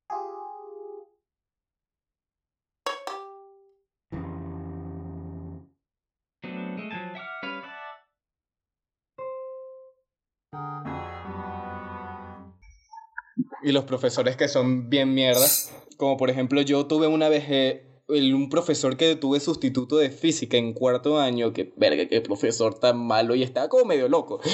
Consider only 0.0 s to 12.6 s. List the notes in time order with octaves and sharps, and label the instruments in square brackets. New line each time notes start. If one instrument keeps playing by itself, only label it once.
[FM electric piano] F4 G4 G#4
[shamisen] C#5
G4
[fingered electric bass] F2 C#3 E3
[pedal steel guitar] F#3 A3 B3 C4 D4
G#3 A3
F3 F#3 A3 G#5 A5
E5 F#5 D6 F6
G3 C#4 B4 C#5 F5
D5 E5 F#5 A5
[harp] C5
[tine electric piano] D3 [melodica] G#4 A#4 G5 [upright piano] F#5
[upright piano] F2 [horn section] A#2 G#4 [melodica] F#4 G5 E6
[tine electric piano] F#2 G3 [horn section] B3 [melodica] F#4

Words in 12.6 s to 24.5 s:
y los profesores que son bien mierda. Como por ejemplo, yo tuve una vez eh, un profesor que tuve sustituto de física en cuarto año, que verga, qué profesor tan malo y estaba como medio loco.